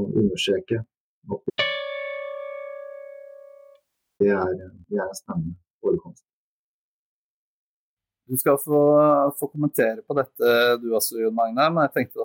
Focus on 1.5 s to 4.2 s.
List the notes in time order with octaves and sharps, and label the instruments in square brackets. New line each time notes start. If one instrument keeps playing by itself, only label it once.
[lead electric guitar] C#5 D5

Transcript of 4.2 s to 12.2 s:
det er, det er en spennende forekomst. Du skal få, få, kommentere på dette du også, Jon Magne, men jeg tenkte